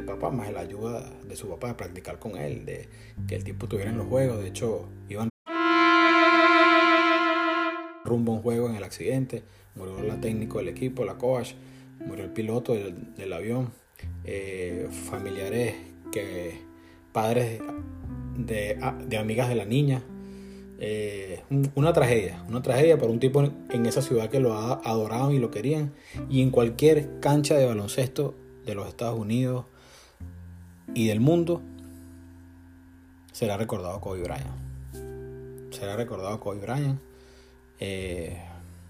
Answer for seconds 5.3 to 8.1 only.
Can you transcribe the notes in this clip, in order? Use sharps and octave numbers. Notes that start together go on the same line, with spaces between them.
E4 F4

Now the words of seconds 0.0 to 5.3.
papá, más la ayuda de su papá de practicar con él, de que el tipo tuviera en los juegos. De hecho, iban